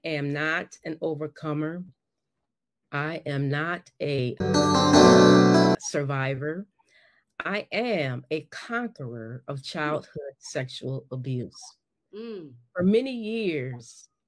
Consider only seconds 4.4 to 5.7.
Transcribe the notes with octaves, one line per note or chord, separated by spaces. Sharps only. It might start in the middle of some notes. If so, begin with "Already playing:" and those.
Already playing: G2 D3 F#3
D4
C4
B2 F#3 A3 C4 D4
E4